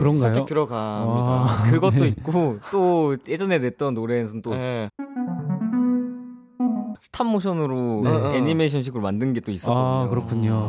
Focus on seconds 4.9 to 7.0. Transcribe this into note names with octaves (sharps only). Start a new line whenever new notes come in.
C#4
B3
F3
D3
F#3
A3
B3
B3
A3
G#3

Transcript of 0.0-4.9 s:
그런가요? 살짝 들어갑니다. 아. 그것도 네. 있고 또 예전에 냈던 노래에는 또 네.